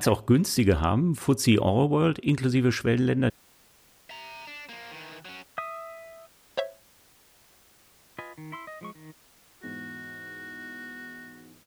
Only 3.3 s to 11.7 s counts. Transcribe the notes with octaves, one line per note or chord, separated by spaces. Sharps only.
E5 A#5
D4
F3 A#3
D#3 E3
F#3 C#4
E5 D#6
C5 C#5 E5
F4 B4 D#5 G#5
D#3
E4 C6 E6
D#5
F3 G#3 C#6
D#3
E2 G#2 F#4